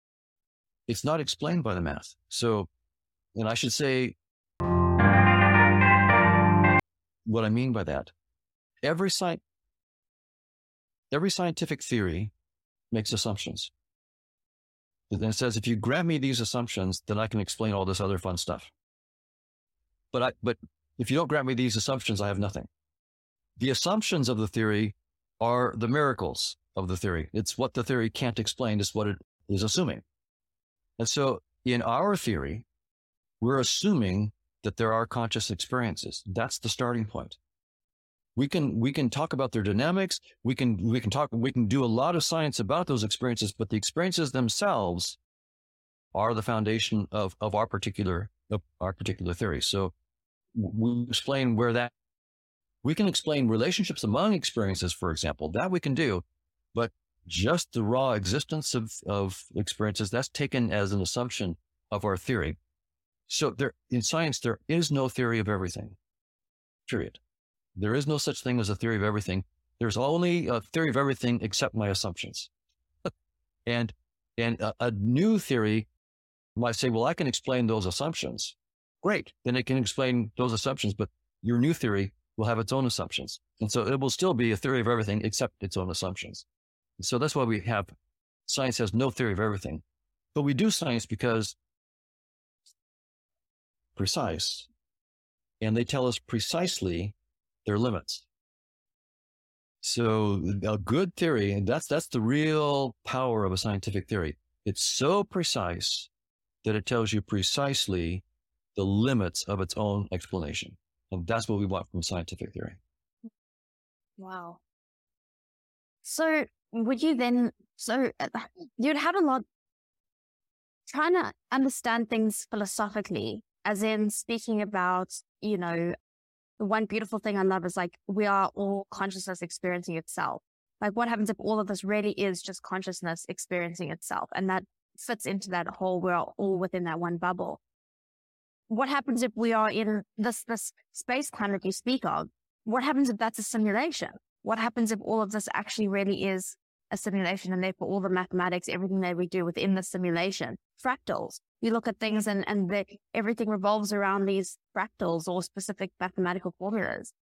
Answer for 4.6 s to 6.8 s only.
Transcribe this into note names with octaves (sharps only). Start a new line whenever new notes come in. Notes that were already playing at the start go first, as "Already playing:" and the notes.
Already playing: F2 C3 F3
G2 F3 A#3
C4
C4 F4
D4 G4
F4 A#4
G4 C5
G2 D3 F3 A#4 D5
G4 C5